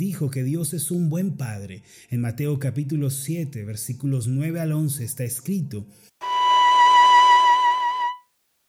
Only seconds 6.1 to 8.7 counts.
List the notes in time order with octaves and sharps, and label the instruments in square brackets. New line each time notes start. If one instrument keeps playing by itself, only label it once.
[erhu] B5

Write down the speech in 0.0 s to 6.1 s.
dijo que Dios es un buen Padre. En Mateo capítulo 7, versículos 9 al 11 está escrito,